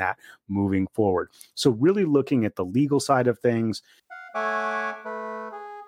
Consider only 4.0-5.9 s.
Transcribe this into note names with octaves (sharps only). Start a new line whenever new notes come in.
F5 F#5
A3 C#5 E5 F#5 G#5 D6
A3 B4
G#4